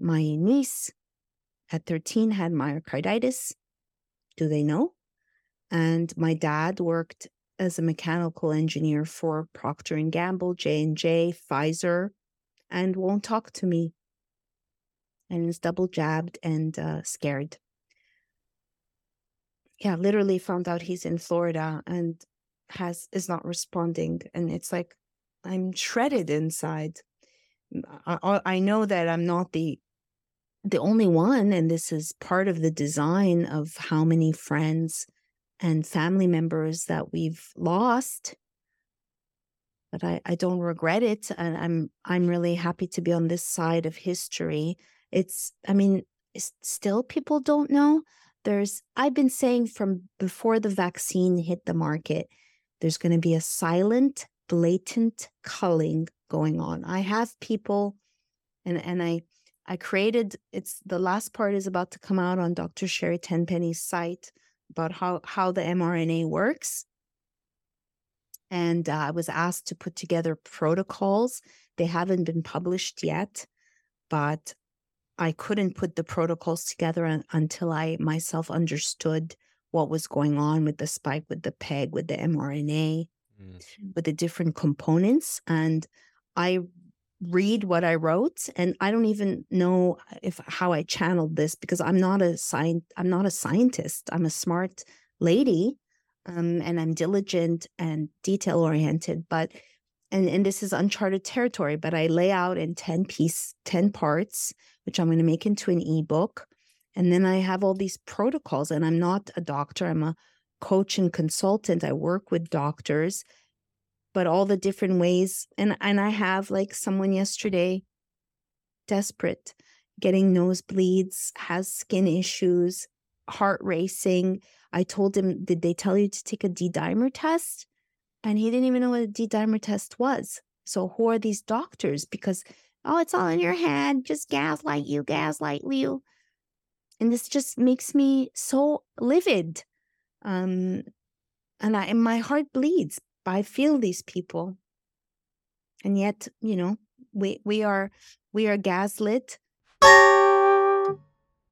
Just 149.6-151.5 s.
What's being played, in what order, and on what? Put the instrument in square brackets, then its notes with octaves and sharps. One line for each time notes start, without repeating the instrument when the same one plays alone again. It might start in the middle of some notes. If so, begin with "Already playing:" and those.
[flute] G4 [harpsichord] C#5 A5 A#5